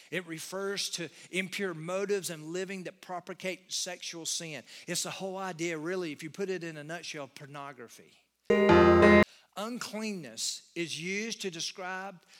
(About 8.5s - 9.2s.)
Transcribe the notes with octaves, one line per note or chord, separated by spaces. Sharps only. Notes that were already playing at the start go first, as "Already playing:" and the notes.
Already playing: G#3 G4 A#4
F2
G#3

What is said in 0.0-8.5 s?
It refers to impure motives and living that propagate sexual sin. It's the whole idea, really, if you put it in a nutshell, pornography.